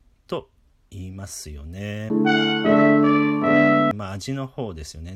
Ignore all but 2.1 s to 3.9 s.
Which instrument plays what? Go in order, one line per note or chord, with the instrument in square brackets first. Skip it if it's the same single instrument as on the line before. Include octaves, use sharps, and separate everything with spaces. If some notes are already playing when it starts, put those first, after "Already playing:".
Already playing: [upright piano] D3 A3 E4 G#4
[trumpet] F#5
[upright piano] D3 A3 D4 G#4 [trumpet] E5
[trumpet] D5
[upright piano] D3 G#3 B3 [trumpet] E5